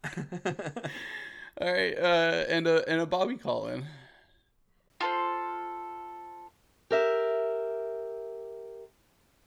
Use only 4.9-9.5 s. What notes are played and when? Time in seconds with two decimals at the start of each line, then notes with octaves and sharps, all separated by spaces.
5.01 F4 A4 B4 C5
6.90 G4 A#4 E5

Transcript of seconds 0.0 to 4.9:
All right, uh, and a and a Bobby call in.